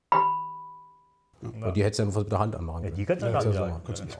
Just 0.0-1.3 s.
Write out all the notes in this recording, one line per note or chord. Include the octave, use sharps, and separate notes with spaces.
B5